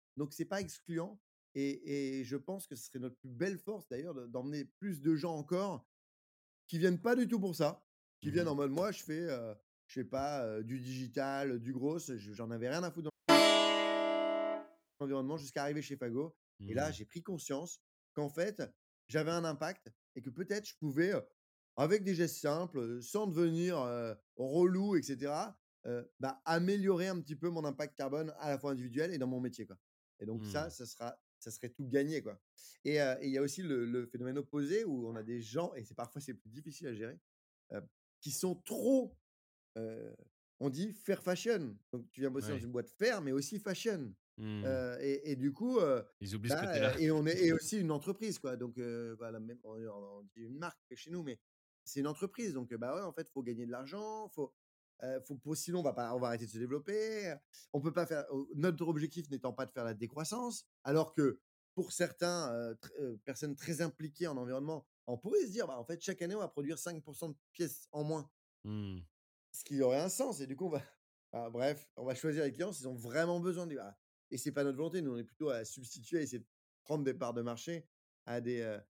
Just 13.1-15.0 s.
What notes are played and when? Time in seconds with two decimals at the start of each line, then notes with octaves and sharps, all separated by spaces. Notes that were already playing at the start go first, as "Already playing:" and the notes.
13.29 G#3 D4 E4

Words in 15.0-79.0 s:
l'environnement jusqu'à arriver chez Fago et là, Mmh. j'ai pris conscience qu'en fait, j'avais un impact et que peut-être je pouvais, avec des gestes simples, sans devenir, relou et cetera, heu, bah, améliorer un petit peu mon impact carbone à la fois individuel et dans mon métier, quoi. Et donc ça, Mmh. ça sera ça serait tout gagné, quoi. Et il y a aussi le le phénomène opposé où on a des gens et c'est parfois c'est plus difficile à gérer, qui sont trop on dit fair fashion, donc tu viens bosser dans une boîte fair, mais aussi fashion, Mmh. et et du coup, Ils oublient ce bah, côté-là. heu et on est et aussi une entreprise quoi, donc bah, la même on on dit une marque chez nous, mais c'est une entreprise donc bah, ouais, en fait, faut gagner de l'argent, faut, faut sinon on va pas on va arrêter de se développer, on peut pas faire notre objectif n'étant pas de faire la décroissance, alors que pour certains, tr personnes très impliquées en environnement, on pourrait se dire: «Bah, en fait, chaque année, on va produire 5% de pièces en moins». Mmh. Ce qui aurait un sens et du coup, on va ah bref, on va choisir les clients s'ils ont vraiment besoin du ah et c'est pas notre volonté, nous, on est plutôt à substituer, à essayer de prendre des parts de marché à des, heu